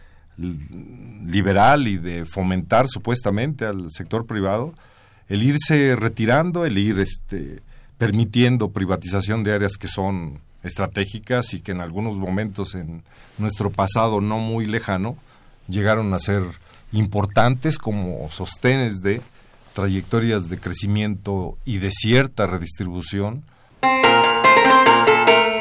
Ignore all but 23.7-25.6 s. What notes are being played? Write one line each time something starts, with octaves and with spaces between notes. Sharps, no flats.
C4
A#2 A#4
A#2
A3 C5
A#4
C4
C5
A#2 A#4
A#2 A4
A3 A#4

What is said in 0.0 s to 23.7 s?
liberal y de fomentar supuestamente al sector privado el irse retirando, el ir este, permitiendo privatización de áreas que son estratégicas y que en algunos momentos en nuestro pasado no muy lejano llegaron a ser importantes como sostenes de trayectorias de crecimiento y de cierta redistribución